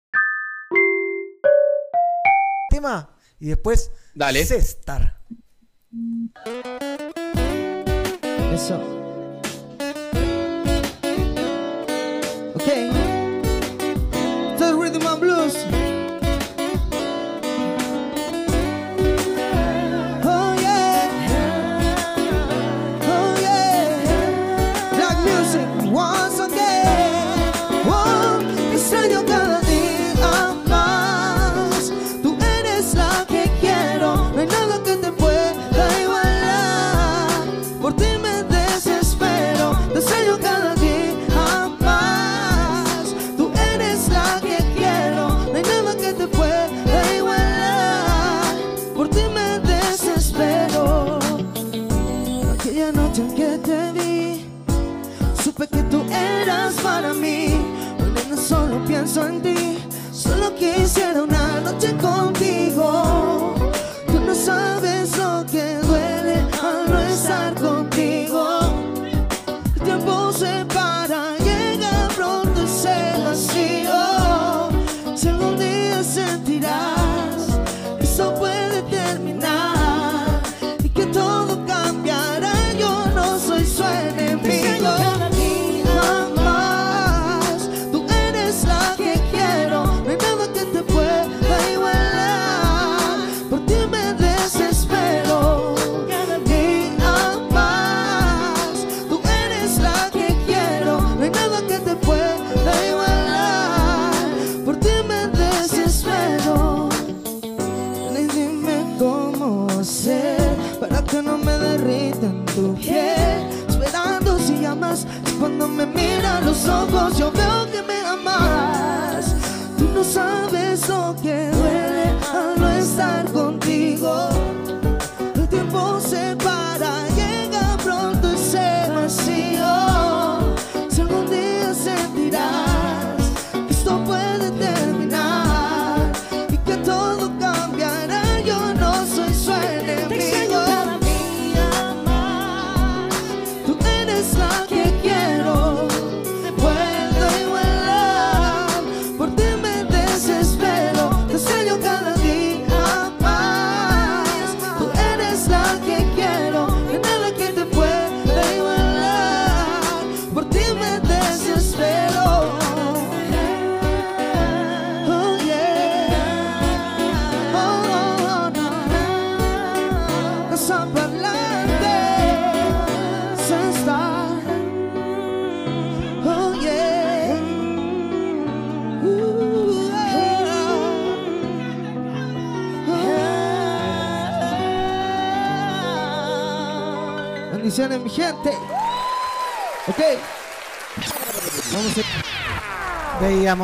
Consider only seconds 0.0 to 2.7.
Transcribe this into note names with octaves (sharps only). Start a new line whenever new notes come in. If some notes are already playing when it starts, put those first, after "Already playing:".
D#6 G6 A6
F4 G4 C7
C#5 D5
F5
G5 C#7 D7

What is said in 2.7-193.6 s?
tema y después Dale. Cestar. Eso. Ok. Pienso en ti. Solo quisiera una noche contigo.